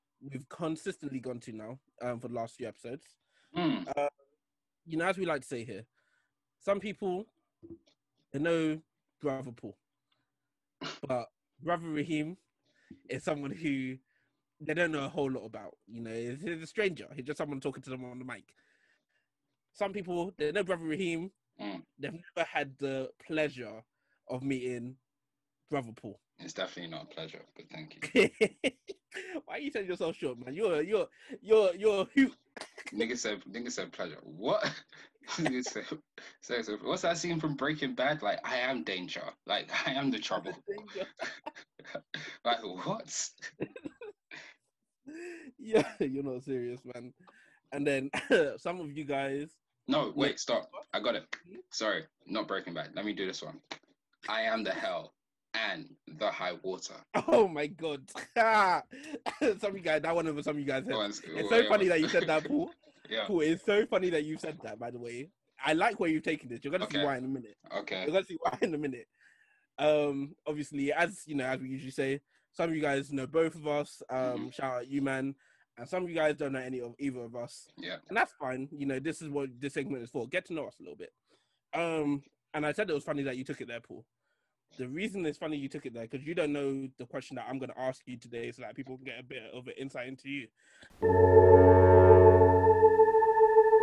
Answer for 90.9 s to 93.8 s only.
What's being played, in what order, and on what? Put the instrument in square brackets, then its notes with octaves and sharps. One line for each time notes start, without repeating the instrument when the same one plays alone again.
[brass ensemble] F#2 [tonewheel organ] A4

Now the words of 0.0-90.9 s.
we've consistently gone to now um, for the last few episodes. Mm. You know, as we like to say here, some people they know brother Paul, but brother Raheem is someone who they don't know a whole lot about. You know, he's, he's a stranger. He's just someone talking to them on the mic. Some people they know brother Raheem. Mm. They've never had the pleasure of meeting brother Paul. It's definitely not a pleasure, but thank you. Why are you selling yourself short, man? You're you're you're you're who? nigga said, nigga said pleasure. What? nigga said, so, so, what's that scene from Breaking Bad? Like, I am danger. Like, I am the trouble. like, what? yeah, you're not serious, man. And then some of you guys, No, wait, stop. I got it. Sorry, not Breaking Bad. Let me do this one. I am the hell and the high water. oh my god, some of you guys, that one of some of you guys. Said. It's so funny that you said that, Paul. Yeah. Paul, it's so funny that you said that. By the way, I like where you've taken this. You're gonna see why in a minute. Okay. You're gonna see why in a minute. Um, obviously, as you know, as we usually say, some of you guys know both of us. Um, shout out you, man, and some of you guys don't know any of either of us, Yeah. and that's fine. You know, this is what this segment is for. Get to know us a little bit. Um, and I said it was funny that you took it there, Paul. The reason it's funny you took it there because you don't know the question that I'm going to ask you today, so that people can get a bit of an insight into you.